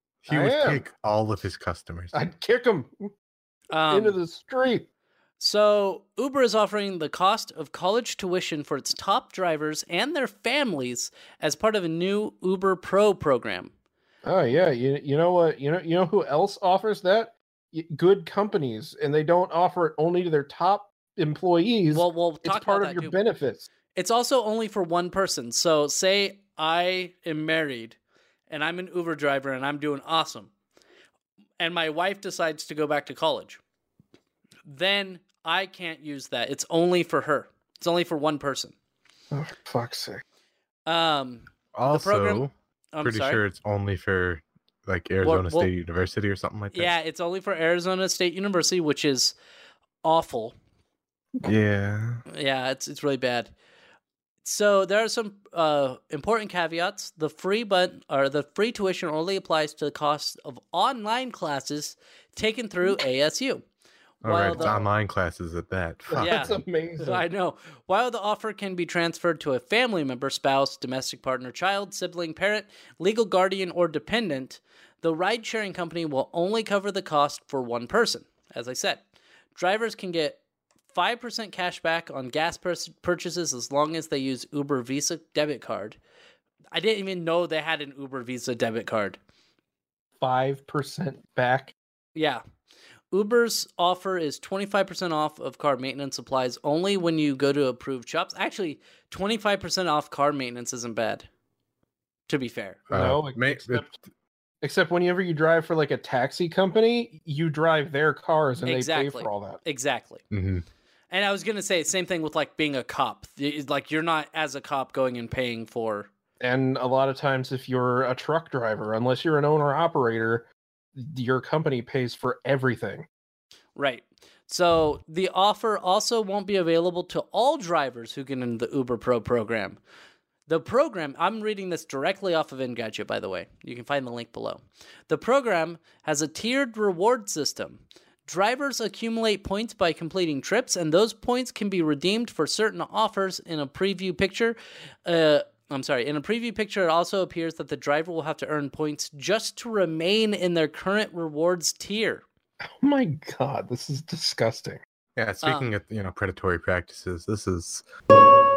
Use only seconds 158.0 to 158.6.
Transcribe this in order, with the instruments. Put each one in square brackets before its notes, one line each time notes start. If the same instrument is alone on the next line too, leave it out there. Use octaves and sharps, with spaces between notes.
[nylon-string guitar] C#5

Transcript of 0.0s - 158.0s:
he I would am. kick all of his customers. I'd kick them Um, into the street. So, Uber is offering the cost of college tuition for its top drivers and their families as part of a new Uber Pro program. Oh yeah, you you know what? You know you know who else offers that? Good companies, and they don't offer it only to their top employees. Well, we'll it's talk part of your too. benefits. It's also only for one person. So, say I am married and I'm an Uber driver and I'm doing awesome, and my wife decides to go back to college, then I can't use that. It's only for her. It's only for one person. Oh, fuck's sake. Um, Also, program- I'm pretty sorry. sure it's only for like Arizona well- State University or something like that. Yeah, it's only for Arizona State University, which is awful. Yeah. Yeah, it's it's really bad. So there are some uh, important caveats. The free but or the free tuition only applies to the cost of online classes taken through ASU. All right, While it's the- online classes at that. Yeah. That's amazing. I know. While the offer can be transferred to a family member, spouse, domestic partner, child, sibling, parent, legal guardian, or dependent, the ride sharing company will only cover the cost for one person. As I said, drivers can get 5% cash back on gas pur- purchases as long as they use Uber Visa debit card. I didn't even know they had an Uber Visa debit card. Five percent back. Yeah. Uber's offer is 25% off of car maintenance supplies only when you go to approved shops. Actually, 25% off car maintenance isn't bad, to be fair. No, Uh, ma- except, except whenever you drive for like a taxi company, you drive their cars and they Exactly. pay for all that. Exactly. mhm. And I was going to say, same thing with like being a cop. Like, you're not, as a cop, going and paying for. And a lot of times, if you're a truck driver, unless you're an owner operator, your company pays for everything. Right. So the offer also won't be available to all drivers who get into the Uber Pro program. The program, I'm reading this directly off of Engadget, by the way. You can find the link below. The program has a tiered reward system. Drivers accumulate points by completing trips, and those points can be redeemed for certain offers in a preview picture. Uh, I'm sorry, in a preview picture, it also appears that the driver will have to earn points just to remain in their current rewards tier. Oh my god, this is disgusting. Yeah, um, speaking of you know predatory practices, this is